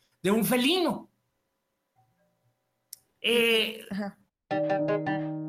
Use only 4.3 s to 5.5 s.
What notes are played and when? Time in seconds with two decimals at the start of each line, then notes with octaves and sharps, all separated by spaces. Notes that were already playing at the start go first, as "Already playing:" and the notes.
4.51 D#3 G3
4.70 G3
4.79 D#3
4.88 G#3
5.06 D#3 G3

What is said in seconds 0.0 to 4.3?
de un felino. Eh,